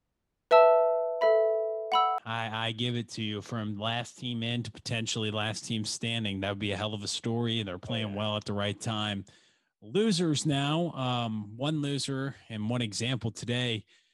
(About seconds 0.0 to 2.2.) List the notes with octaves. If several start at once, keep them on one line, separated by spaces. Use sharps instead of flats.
B4 E5 A5 E6
A4 E5 B5
F#5 B5 E6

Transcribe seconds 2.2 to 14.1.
I I give it to you from last team in to potentially last team standing. That would be a hell of a story. They're playing well at the right time. Losers now. Um, one loser and one example today.